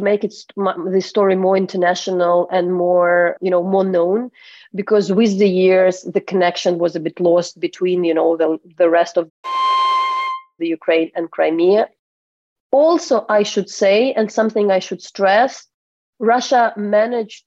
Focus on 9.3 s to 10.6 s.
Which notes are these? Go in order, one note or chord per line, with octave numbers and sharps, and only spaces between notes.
C6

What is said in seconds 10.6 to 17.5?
the Ukraine and Crimea. Also, I should say, and something I should stress, Russia managed